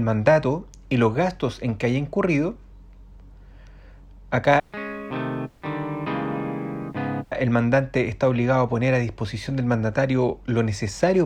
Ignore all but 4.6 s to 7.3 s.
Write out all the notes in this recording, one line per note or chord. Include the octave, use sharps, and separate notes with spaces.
G#3 C#4
C3 D#3 G3 A3
D3 D#3 G3
C#3 E3 G3 G#3 A#3 D#4
G#2 C#3 B3